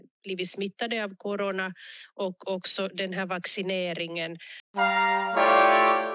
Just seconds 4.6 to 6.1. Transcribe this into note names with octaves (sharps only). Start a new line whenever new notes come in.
G3 F5 A#5
A3 E4 F4 G4 C#5 D5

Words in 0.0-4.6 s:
blivit smittade av corona och också den här vaccineringen